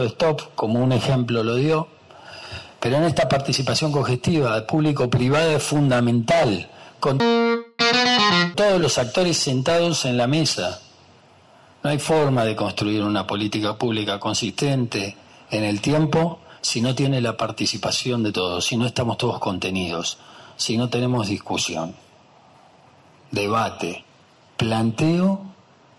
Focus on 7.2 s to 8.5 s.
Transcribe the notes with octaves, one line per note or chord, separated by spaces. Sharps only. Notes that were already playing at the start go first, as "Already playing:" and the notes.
Already playing: A#3
A#3
B3
B3
G#3
F3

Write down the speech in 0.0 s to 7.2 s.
de Stop, como un ejemplo lo dio, pero en esta participación cogestiva público-privada es fundamental, con